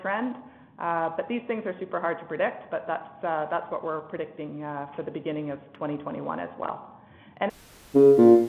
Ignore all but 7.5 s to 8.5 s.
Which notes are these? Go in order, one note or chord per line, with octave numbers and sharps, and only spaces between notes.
C#3
A#2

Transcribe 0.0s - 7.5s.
trend. Uh, but these things are super hard to predict, but that's what we're predicting for the beginning of 2021 as well. And